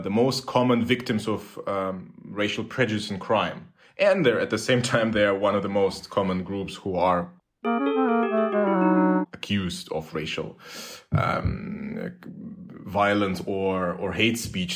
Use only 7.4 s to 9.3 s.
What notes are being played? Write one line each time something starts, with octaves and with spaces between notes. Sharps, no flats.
A#3 G#4
C#4
A4
C4
A#3 G#4
G4
A3
G#4
G#3 F#4
G3 E4
F#3
D#4
D4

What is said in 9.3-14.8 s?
accused of racial um, violence or or hate speech.